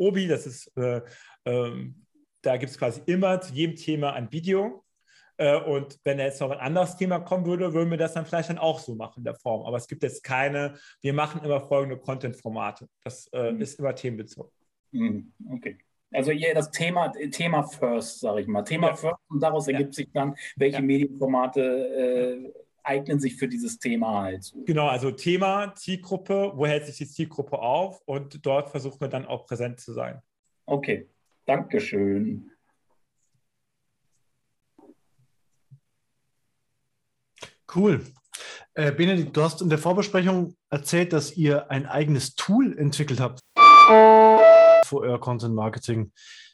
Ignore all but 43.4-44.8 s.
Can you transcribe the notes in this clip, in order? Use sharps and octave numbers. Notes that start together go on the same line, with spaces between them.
D6
A3
E5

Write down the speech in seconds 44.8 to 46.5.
für euer Content Marketing.